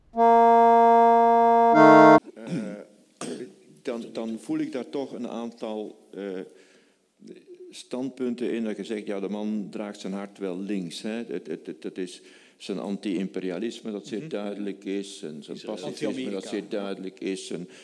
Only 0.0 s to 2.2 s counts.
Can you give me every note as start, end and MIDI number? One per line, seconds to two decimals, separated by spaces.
0.16 1.73 58
1.74 2.15 51
1.74 2.15 57
1.74 2.15 63
1.74 2.15 77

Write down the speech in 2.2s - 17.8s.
eh, dan, dan voel ik daar toch een aantal eh, standpunten in. Dat je zegt, ja, de man draagt zijn hart wel links. Hè. Het, het, het, is zijn anti-imperialisme dat zeer duidelijk is, zijn, zijn pacifisme dat zeer duidelijk is, zijn